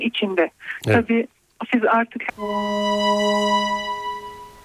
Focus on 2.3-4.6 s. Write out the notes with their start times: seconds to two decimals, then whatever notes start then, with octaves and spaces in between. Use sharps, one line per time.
2.40 G#3 B5